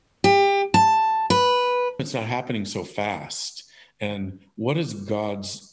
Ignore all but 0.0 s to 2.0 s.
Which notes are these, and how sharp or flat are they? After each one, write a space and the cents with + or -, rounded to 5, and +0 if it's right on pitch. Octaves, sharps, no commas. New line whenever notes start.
G4 +25
A5 +5
B4 -5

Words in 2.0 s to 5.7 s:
it's not happening so fast? and what is God's